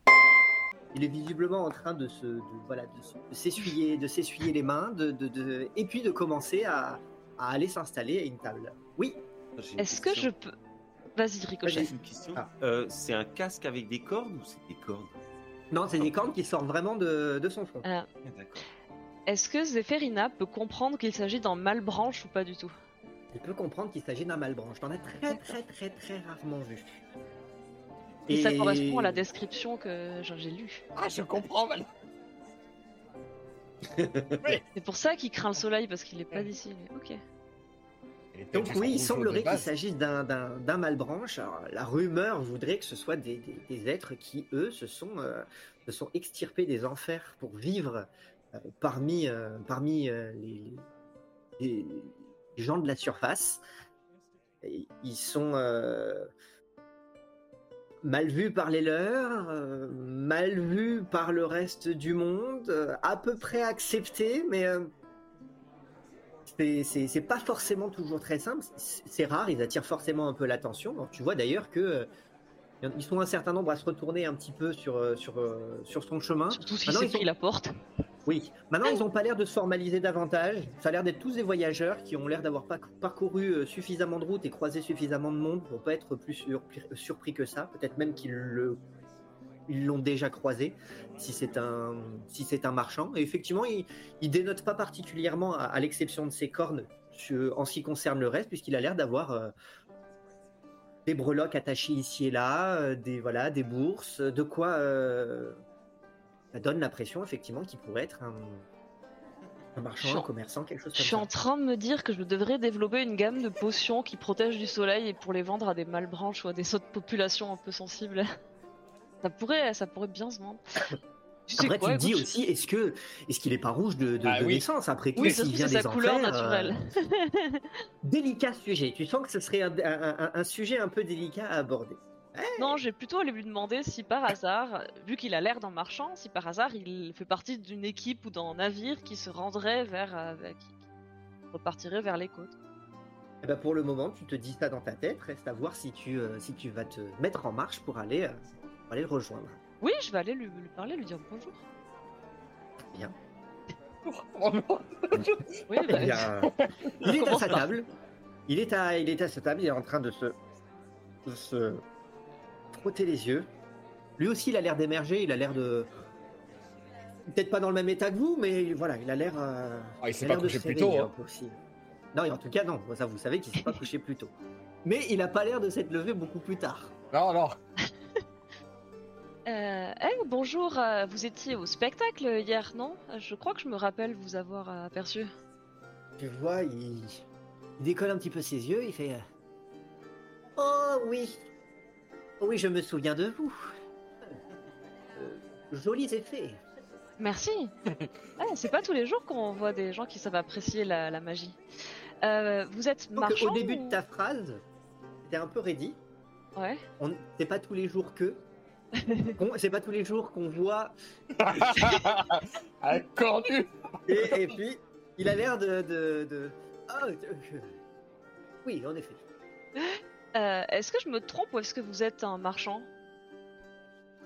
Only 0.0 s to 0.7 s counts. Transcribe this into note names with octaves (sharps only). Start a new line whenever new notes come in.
C6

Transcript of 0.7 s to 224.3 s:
Il est visiblement en train de se, de, voilà, de, se- de s'essuyer, de s'essuyer les mains, de, de, de- et puis de commencer à, à aller s'installer à une table. Oui, Est-ce que je peux. Vas-y, Ricochet. J'ai une question. Ah. Euh, c'est un casque avec des cordes ou c'est des cordes? Non, c'est des cornes qui sortent vraiment de, de son front. Ah, D'accord. Est-ce que Zéphérina peut comprendre qu'il s'agit d'un malbranche ou pas du tout? Il peut comprendre qu'il s'agit d'un malbranche. T'en as très très très très rarement vu. Et, ça correspond à la description que j'ai j'ai lue. Ah, je comprends maintenant. C'est pour ça qu'il craint le soleil parce qu'il est pas d'ici. Ok. Donc oui, il semblerait qu'il s'agisse d'un- d'un d'un malbranche. Alors, la rumeur voudrait que ce soit des, des- des êtres qui, eux, se sont, euh, se sont extirpés des enfers pour vivre euh, parmi, euh, parmi euh, les, les- les gens de la surface. Et ils sont euh, mal vus par les leurs, euh, mal vus par le reste du monde, euh, à peu près acceptés, mais... euh, c'est- c'est c'est pas forcément toujours très simple. C'est rare, ils attirent forcément un peu l'attention. Tu vois d'ailleurs que euh, ils sont un certain nombre à se retourner un petit peu sur euh, sur euh, sur son chemin. Surtout s'il s'est ils sont- pris la porte. Oui. Maintenant, ils ont pas l'air de se formaliser davantage. Ça a l'air d'être tous des voyageurs qui ont l'air d'avoir parcouru euh, suffisamment de routes et croisé suffisamment de monde pour pas être plus surpris, surpris que ça. Peut-être même qu'ils le ils l'ont déjà croisé si c'est un si c'est un marchand. Et effectivement, il il dénote pas particulièrement à, à l'exception de ses cornes sur- en ce qui concerne le reste, puisqu'il a l'air d'avoir euh, des breloques attachées ici et là, euh, des voilà, des bourses, de quoi euh, ça donne l'impression effectivement qu'il pourrait être un, un marchand, un Je- commerçant, quelque chose Je comme suis ça. en train de me dire que je devrais développer une gamme de potions qui protègent du soleil et pour les vendre à des malbranches ou à des autres populations un peu sensibles. Ça pourrait, ça pourrait bien se vendre. Tu sais Après, quoi, tu te dis écoute, aussi, est-ce que est-ce qu'il est pas rouge de, de, Ah de oui. naissance après tout Oui, s'il vient c'est sa des couleur enfers, naturelle. euh, délicat sujet. Tu sens que ce serait un, un- un- un sujet un peu délicat à aborder. Non, j'ai plutôt allé lui demander si par hasard, vu qu'il a l'air d'un marchand, si par hasard il fait partie d'une équipe ou d'un navire qui se rendrait vers, euh, qui, repartirait vers les côtes. Eh ben, pour le moment, tu te dis ça dans ta tête. Reste à voir si tu euh, si tu vas te mettre en marche pour aller euh, pour aller le rejoindre. Oui, je vais aller lui, lui parler, lui dire bonjour. Oui, Eh bah, bien, il est à sa table. Il est à, il est à sa table. Il est en train de se, de se frotter les yeux. Lui aussi, il a l'air d'émerger. Il a l'air de, peut-être pas dans le même état que vous, mais voilà, il a l'air. euh, Ah, il s'est pas couché plus tôt. hein. aussi. Non, en tout cas, non. Ça, vous savez qu'il s'est pas couché plus tôt. Mais il a pas l'air de s'être levé beaucoup plus tard. Non, non. Euh, eh, bonjour, euh, vous étiez au spectacle hier, non? Je crois que je me rappelle vous avoir euh, aperçu. Tu vois, il, il décolle un petit peu ses yeux. Il fait. euh, Oh oui, oui, je me souviens de vous. Euh, jolis effets. Merci. Ah, c'est pas tous les jours qu'on voit des gens qui savent apprécier la, la magie. Euh, vous êtes Donc, marchand au début ou- de ta phrase, t'es un peu ready. Ouais. On... C'est pas tous les jours que. qu'on- C'est pas tous les jours qu'on voit. Un cornu. Et, et puis, il a l'air de. de, de... Ah, euh, Oui, en effet. Euh, est-ce que je me trompe ou est-ce que vous êtes un marchand?